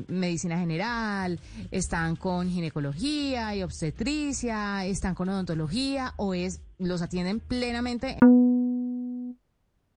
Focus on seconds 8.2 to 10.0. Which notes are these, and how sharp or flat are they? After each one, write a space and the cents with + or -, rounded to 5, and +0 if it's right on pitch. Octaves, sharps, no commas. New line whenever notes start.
B3 +0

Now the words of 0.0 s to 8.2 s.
medicina general, están con ginecología y obstetricia, están con odontología o es los atienden plenamente